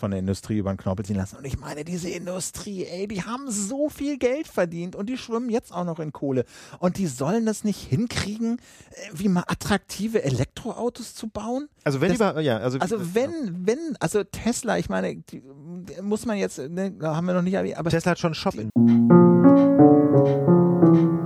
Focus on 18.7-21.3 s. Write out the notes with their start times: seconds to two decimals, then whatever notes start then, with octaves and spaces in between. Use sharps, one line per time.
18.76 A#2
19.10 F3
19.44 C#4
19.79 D3
20.13 C#3
20.47 F3
20.82 E3